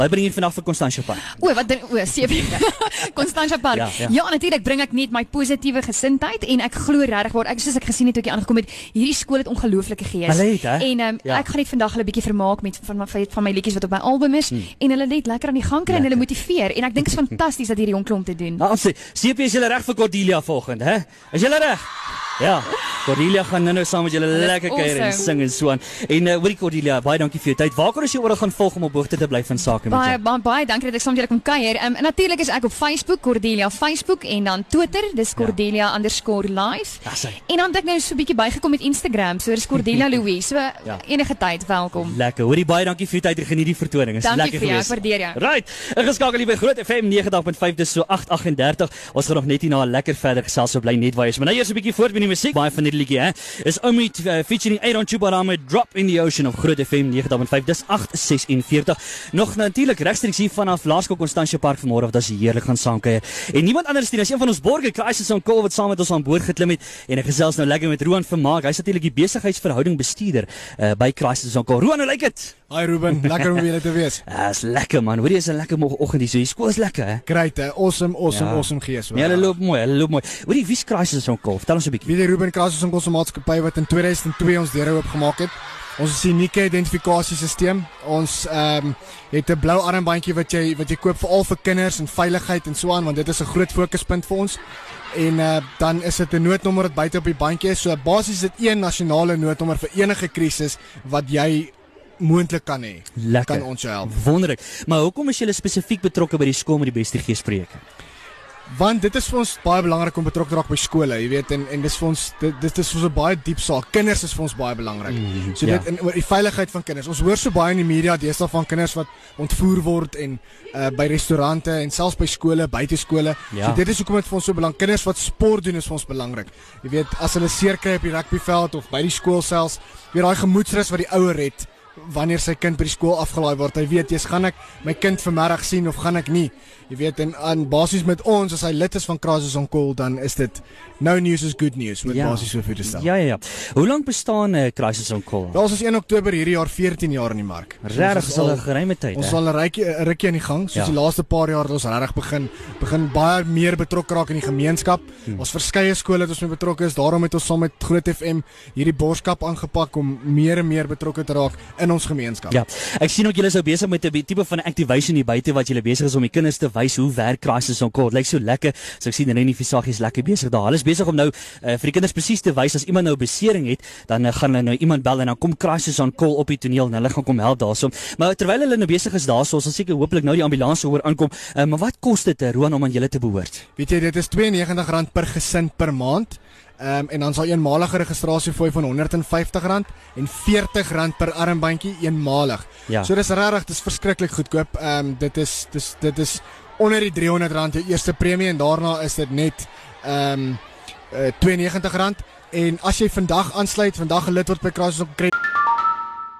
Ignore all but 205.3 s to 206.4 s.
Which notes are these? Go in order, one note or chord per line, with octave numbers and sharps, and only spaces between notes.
F6
A6
D6
A#5
E6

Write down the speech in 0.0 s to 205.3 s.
Wat bring jy vandag vir Constantia Park? O, wat ding- o, CP. Constantia Park. Ja, Ja, ja. natuurlik bring ek net my positiewe gesindheid en ek glo regtig waar ek soos ek gesien het toe ek hier aangekom het, hierdie skool het ongelooflike gees. Hulle het, hè? En um, Ja. ek gaan net vandag hulle bietjie vermaak met van my van my liedjies wat op my album is hmm. en hulle net lekker aan die gang kry en hulle Lekker. motiveer en ek dink dit is fantasties dat hierdie jong klomp te doen. Nou, sê, CP is julle reg vir Cordelia volgende, hè? Is julle reg? Ja. Cordelia gaan nou-nou saam met julle lekker kuier en awesome. sing en so aan. En uh, hoorie Cordelia, baie dankie vir jou tyd. Waar kan ons jou oral gaan volg om op hoogte te bly van sake met jou? baie baie dankie dat ek saam met julle kom kuier. Um, en natuurlik is ek op Facebook Cordelia Facebook en dan Twitter, dis Cordelia underscore live. Dis hy. En dan het ek nou so 'n bietjie bygekom met Instagram, so dis Cordelia Louise. So Ja. ja. enige tyd welkom. Lekker. Hoorie baie dankie vir jou tyd en geniet die vertoning. Dit is Dankie lekker vir jou, geweest. ek waardeer jou. Right. Ingeskakel hier by Groot FM 90.5 dis so 8:38. Ons gaan nog net hier na lekker verder gesels so bly net waar jy is. Maar nou eers 'n bietjie voort met die musiek. Baie van die liedjie, hè. Is Omid uh, featuring Aaron Chubara met Drop in the Ocean of Groot FM 90.5. Dis 8:46. Nog natuurlik regstreeks hier vanaf Laerskool Constantia Park vanmôre of dis heerlik gaan saamkuier. En niemand anders nie as een van ons borgers, Crisis on Call wat saam met ons aan boord geklim het en ek gesels nou lekker met Roan Vermaak. Hy's natuurlik die besigheidsverhouding bestuurder uh, by Crisis on Call. Roan, hoe lyk dit? Hi Ruben, lekker om weer te wees. Dis uh, lekker man. Hoorie, is 'n lekker môreoggend hier. So die skool is lekker, hè? Great, hè? Awesome, awesome, Ja. awesome gees. Ja, hulle loop mooi, hulle loop mooi. Hoorie, wie's Crisis on Call? Vertel ons 'n bietjie. Wie die Ruben Krasus en Kosse Maatskappy wat in 2002 ons deure oopgemaak het. Ons is 'n unieke identifikasiesisteem. Ons ehm um, het 'n blou armbandjie wat jy wat jy koop veral vir kinders en veiligheid en so aan want dit is 'n groot fokuspunt vir ons. En uh, dan is dit 'n noodnommer wat buite op die bandjie is. So basies is dit een nasionale noodnommer vir enige krisis wat jy moontlik kan hê. Kan ons jou help. Wonderlik. Maar hoekom is julle spesifiek betrokke by die skool met die beste geesprojek? Want dit is vir ons baie belangrik om betrokke te raak by skole, jy weet en en dis vir ons dit dit is vir ons 'n baie diep saak. Kinders is vir ons baie belangrik. Mm, So ja. dit in oor die veiligheid van kinders. Ons hoor so baie in die media deesdae van kinders wat ontvoer word en uh by restaurante en selfs by skole, buite skole. Ja. So dit is hoekom dit vir ons so belangrik. Kinders wat sport doen is vir ons belangrik. Jy weet as hulle seer kry op die rugbyveld of by die skool selfs, weer daai gemoedsrus wat die ouer het wanneer sy kind by die skool afgelaai word. Hy weet, jy's gaan ek my kind vanmiddag sien of gaan ek nie. Jy weet en aan basies met ons as hy lid is van Crisis on Call dan is dit no news is good news met Ja. basies so vir te stel. Ja ja ja. Hoe lank bestaan uh, Crisis on Call? Ons is 1 Oktober hierdie jaar 14 jaar in die mark. Regtig ons is al 'n geruime tyd. Ons sal 'n rukkie 'n rukkie aan die gang. Soos Ja. die laaste paar jaar het ons regtig begin begin baie meer betrokke raak in die gemeenskap. Hmm. Ons verskeie skole het ons mee betrokke is. Daarom het ons saam met Groot FM hierdie borskap aangepak om meer en meer betrokke te raak in ons gemeenskap. Ja. Ek sien ook julle is nou besig met 'n tipe van activation hier buite wat julle besig is om die kinders te wys hoe werk Crisis on Call. Lyk so lekker. So ek sien Rennie Visagie is lekker besig daar. Hulle is besig om nou uh, vir die kinders presies te wys as iemand nou 'n besering het, dan uh, gaan hulle nou iemand bel en dan kom Crisis on Call op die toneel en hulle gaan kom help daarso. Maar terwyl hulle nou besig is daarso, ons sal seker hopelik nou die ambulans hoor aankom. Uh, maar wat kos dit uh, Roan om aan julle te behoort? Weet jy, dit is R92 per gesin per maand. Ehm um, en dan sal eenmalige registrasiefooi van R150 en R40 per armbandjie eenmalig. Ja. So dis regtig, dis verskriklik goedkoop. Ehm um, dit is dis dit is onder die R300 jou eerste premie en daarna is dit net ehm um, uh, R92 en as jy vandag aansluit, vandag 'n lid word by Crisis op kry